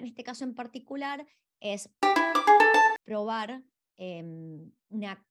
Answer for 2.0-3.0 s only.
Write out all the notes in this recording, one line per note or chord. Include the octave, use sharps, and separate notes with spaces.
G4
E4
D6
G#4
A4
A5